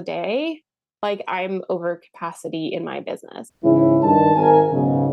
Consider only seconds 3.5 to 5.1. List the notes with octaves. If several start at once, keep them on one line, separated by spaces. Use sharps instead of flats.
G#2 C#3 E3 C#4 E4
G2 D#3 A5
G#1 A#4 G#5
B1 G#2 C#3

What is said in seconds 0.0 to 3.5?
a day like i'm over capacity in my business.